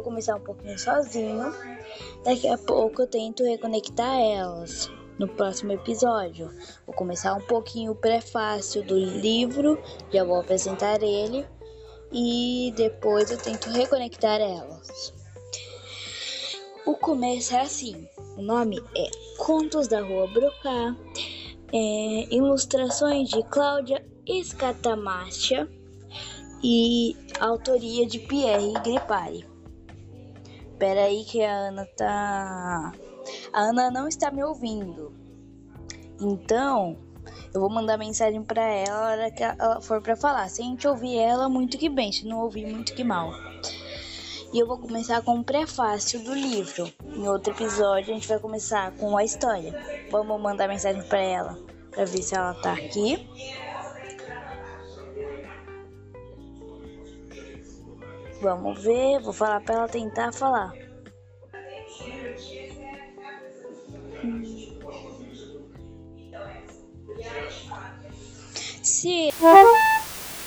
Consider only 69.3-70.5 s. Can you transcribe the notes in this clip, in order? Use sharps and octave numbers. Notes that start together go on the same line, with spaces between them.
E4
G4
A#4
A5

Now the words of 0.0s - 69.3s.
começar um pouquinho sozinho. Daqui a pouco eu tento reconectar elas no próximo episódio. Vou começar um pouquinho o prefácio do livro, já vou apresentar ele e depois eu tento reconectar elas. O começo é assim: o nome é Contos da Rua Brocá, é, ilustrações de Cláudia Escatamacha e autoria de Pierre Gripari. Espera aí que a Ana tá a Ana não está me ouvindo. Então, eu vou mandar mensagem para ela na hora que ela for para falar. Se a gente ouvir ela, muito que bem. Se não ouvir, muito que mal. E eu vou começar com o prefácio do livro. Em outro episódio, a gente vai começar com a história. Vamos mandar mensagem para ela para ver se ela tá aqui. Vamos ver, vou falar para ela tentar falar. Se